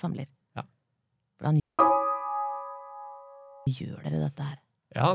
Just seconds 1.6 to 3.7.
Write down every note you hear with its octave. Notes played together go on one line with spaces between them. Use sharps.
C#5 G#5 B5 D6 D#6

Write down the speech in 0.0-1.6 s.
samler, Ja. hvordan